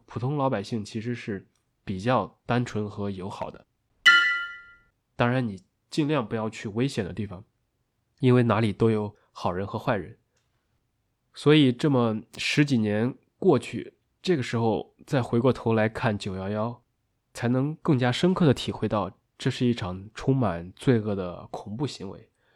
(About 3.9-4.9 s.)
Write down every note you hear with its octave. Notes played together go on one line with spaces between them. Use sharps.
F6 A6 B6 F#7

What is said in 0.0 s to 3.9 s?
普通老百姓其实是比较单纯和友好的。